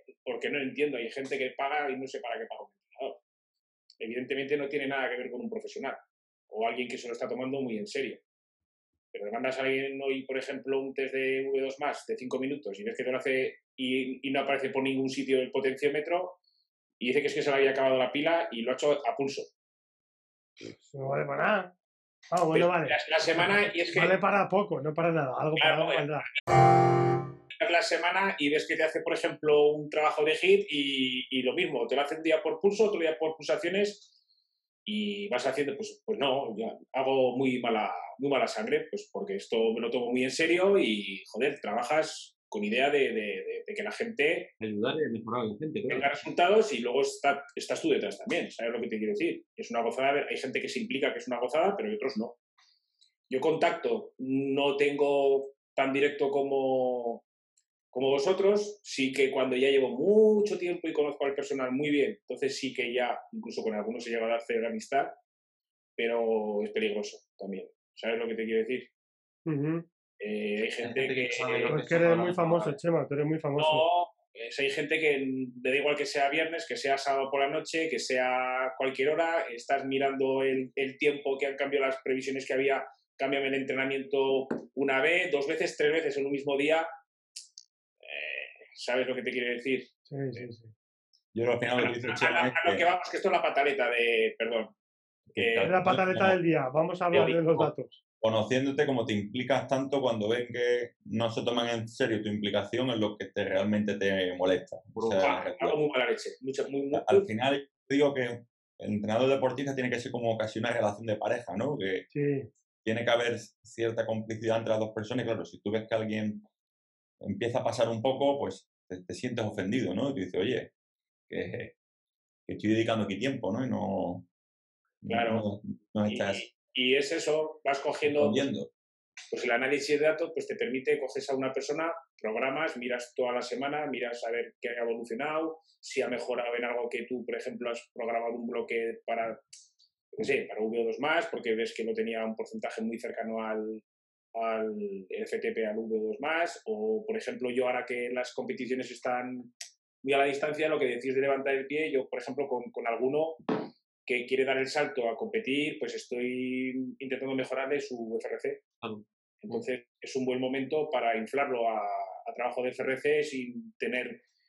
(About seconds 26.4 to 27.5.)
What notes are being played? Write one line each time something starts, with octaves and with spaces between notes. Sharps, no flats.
A#1 F2 C3